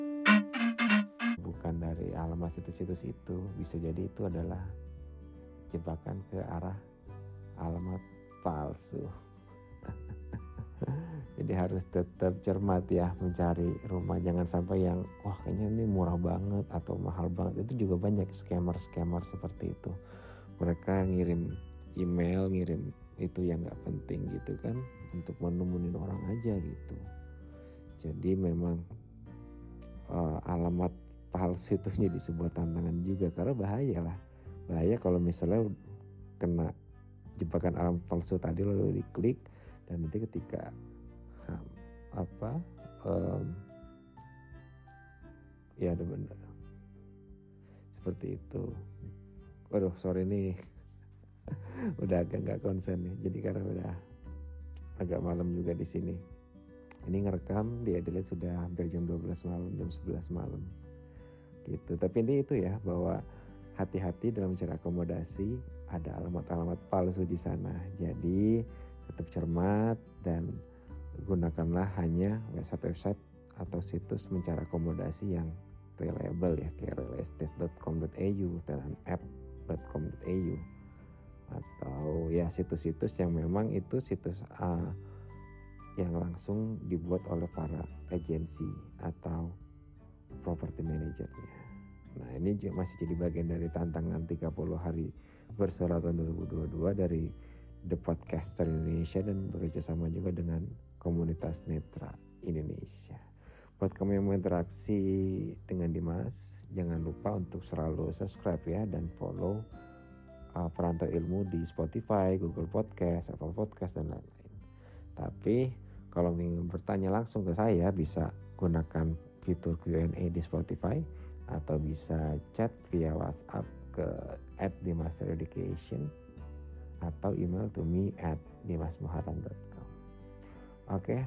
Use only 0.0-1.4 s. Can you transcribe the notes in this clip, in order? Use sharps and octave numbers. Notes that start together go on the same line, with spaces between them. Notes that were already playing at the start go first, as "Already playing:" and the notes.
Already playing: D4
G#3
C4
A#3
A#3
G#3
A#3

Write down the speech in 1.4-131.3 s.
bukan dari alamat situs-situs itu, bisa jadi itu adalah jebakan ke arah alamat palsu. Jadi harus tetap cermat ya mencari rumah. Jangan sampai yang wah kayaknya ini murah banget atau mahal banget. Itu juga banyak scammer-scammer seperti itu. Mereka ngirim email, ngirim itu yang nggak penting gitu kan untuk menemuin orang aja gitu. Jadi memang uh, alamat palsu itu jadi sebuah tantangan juga karena bahaya lah. Bahaya kalau misalnya kena jebakan alamat palsu tadi lalu diklik dan nanti ketika apa um, ya ada benar seperti itu. Waduh sorry nih. Udah agak nggak konsen nih. Jadi karena udah agak malam juga di sini. Ini ngerekam di Adelaide sudah hampir jam 12 malam jam 11 malam. Gitu. Tapi ini itu ya bahwa hati-hati dalam mencari akomodasi ada alamat-alamat palsu di sana. Jadi tetap cermat dan gunakanlah hanya website-website atau situs mencari akomodasi yang reliable ya kayak realestate.com.au, tenanapp.com.au atau ya situs-situs yang memang itu situs uh, yang langsung dibuat oleh para agensi atau property manajernya. Nah ini masih jadi bagian dari tantangan 30 hari bersuara tahun 2022 dari The Podcaster Indonesia dan bekerja sama juga dengan komunitas Netra Indonesia. Buat kamu yang mau interaksi dengan Dimas, jangan lupa untuk selalu subscribe ya dan follow uh, Perantau Ilmu di Spotify, Google Podcast, Apple Podcast dan lain-lain. Tapi kalau ingin bertanya langsung ke saya bisa gunakan fitur Q&A di Spotify atau bisa chat via WhatsApp ke at Dimaster Education atau email to me at dimasmuharam.com Oke,